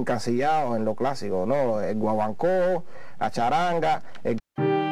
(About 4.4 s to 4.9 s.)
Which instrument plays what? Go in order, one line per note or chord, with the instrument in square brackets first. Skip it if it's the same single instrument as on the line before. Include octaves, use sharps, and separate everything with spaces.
[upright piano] D#3 G3 [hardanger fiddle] G4